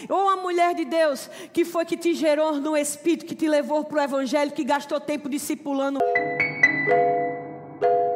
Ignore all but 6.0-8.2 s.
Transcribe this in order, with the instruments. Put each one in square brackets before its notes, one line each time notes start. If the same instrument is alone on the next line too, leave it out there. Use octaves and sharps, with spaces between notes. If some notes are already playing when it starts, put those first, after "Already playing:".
Already playing: [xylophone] G#4 B4 F5
[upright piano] B6
C#7
B6
[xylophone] G#4 B4 F5
G#4 B4 F5